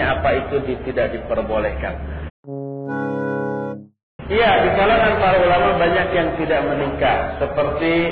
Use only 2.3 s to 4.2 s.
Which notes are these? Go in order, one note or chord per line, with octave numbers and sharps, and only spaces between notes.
C#3
G#2 C#4 B4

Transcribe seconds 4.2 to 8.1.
Iya, di kalangan para ulama banyak yang tidak menikah, seperti